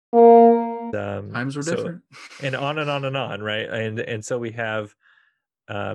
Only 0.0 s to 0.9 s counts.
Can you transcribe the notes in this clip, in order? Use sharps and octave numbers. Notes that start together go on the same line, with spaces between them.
A#3